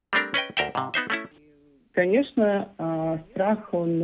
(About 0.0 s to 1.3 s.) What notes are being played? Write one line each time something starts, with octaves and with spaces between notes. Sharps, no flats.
G3 A3 C4 D4 A#4
C#4 B4 D#5 G5
D2 A#4 E5 G5
G#2 C3
B3 D#4 C5 E5
A3 C#4 E4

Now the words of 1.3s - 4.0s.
конечно, э, страх, он...